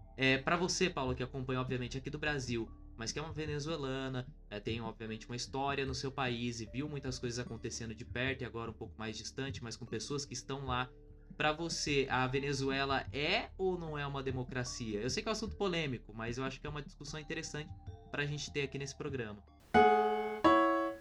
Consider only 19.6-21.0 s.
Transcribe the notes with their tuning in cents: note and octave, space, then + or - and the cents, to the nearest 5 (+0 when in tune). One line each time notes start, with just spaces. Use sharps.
A3 -40 G#4 +0 F#5 -15
E4 +0 C#5 +0 F#5 +0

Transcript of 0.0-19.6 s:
É, para você, Paulo, que acompanha obviamente aqui do Brasil, mas que é uma venezuelana, é, tem obviamente uma história no seu país e viu muitas coisas acontecendo de perto e agora um pouco mais distante, mas com pessoas que estão lá. Para você, a Venezuela é ou não é uma democracia? Eu sei que é um assunto polêmico, mas eu acho que é uma discussão interessante para a gente ter aqui nesse programa.